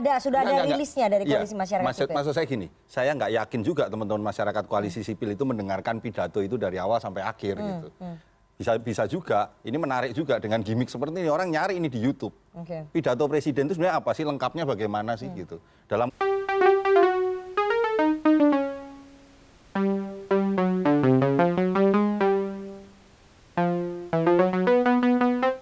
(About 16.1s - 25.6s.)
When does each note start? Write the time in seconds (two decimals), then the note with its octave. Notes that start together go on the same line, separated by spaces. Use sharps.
16.21 G4
16.49 G4
16.61 F#4
16.66 G4
16.85 G4
16.96 F4
17.03 F#4
17.57 G#4
17.70 A#4
17.84 A4
17.99 D#4
18.25 D#4
18.40 D4
18.52 C#4
19.75 G3
20.31 G3
20.58 F#3
20.85 D3
21.03 C3
21.21 C#3
21.39 F3
21.57 F#3
21.75 G3
21.94 G#3
22.21 G3
23.57 F3
24.13 E3
24.26 F3
24.39 F#3
24.53 F#3
24.67 B3
24.86 B3
25.03 B3
25.21 B3
25.43 C4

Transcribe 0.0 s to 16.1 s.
ada- sudah ada Nggak, nggak, rilisnya dari Iya, Koalisi Masyarakat maksud, Sipil. Maksud saya gini, saya nggak yakin juga teman-teman masyarakat koalisi sipil itu mendengarkan pidato itu dari awal sampai akhir Hmm, gitu. Bisa bisa juga, ini menarik juga dengan gimmick seperti ini orang nyari ini di YouTube. Oke. Pidato presiden itu sebenarnya apa sih lengkapnya bagaimana Hmm. sih gitu. Dalam